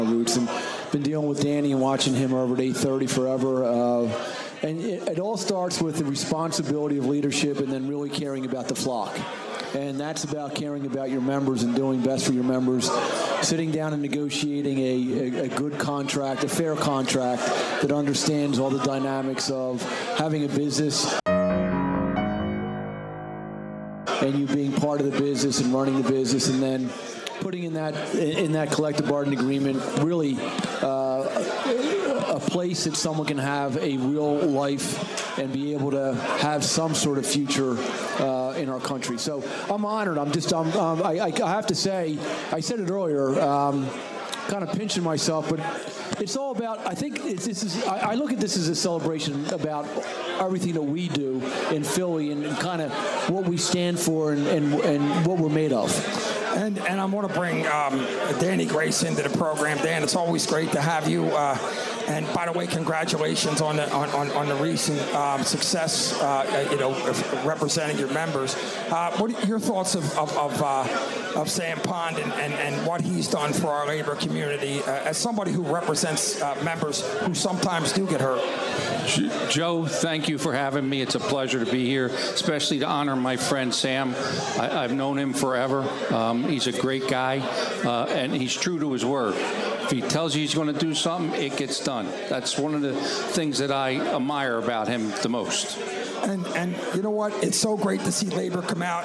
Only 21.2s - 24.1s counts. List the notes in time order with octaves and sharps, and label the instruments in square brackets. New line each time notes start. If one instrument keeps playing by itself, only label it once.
[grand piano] F#2 D#5
G#1
C#3
G#1
G#2 F#5
G#1
D#3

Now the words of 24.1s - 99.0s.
and you being part of the business and running the business, and then putting in that in that collective bargaining agreement really uh, a place that someone can have a real life and be able to have some sort of future uh, in our country. So I'm honored. I'm just um, I, I, have to say I said it earlier, um, kind of pinching myself, but it's all about. I think this is. I, I, look at this as a celebration about everything that we do in Philly and, and kind of what we stand for and, and, and what we're made of. And, and I want to bring um, Danny Grace into the program. Dan, it's always great to have you. Uh, and by the way, congratulations on the on, on, on the recent um, success. Uh, you know, representing your members. Uh, what are your thoughts of of, of, uh, of Sam Pond and, and, and, what he's done for our labor community uh, as somebody who represents uh, members who sometimes do get hurt? Joe, thank you for having me. It's a pleasure to be here, especially to honor my friend Sam. I, have known him forever. Um, he's a great guy, uh, and he's true to his word. If he tells you he's going to do something, it gets done. That's one of the things that I admire about him the most. And and you know what? It's so great to see labor come out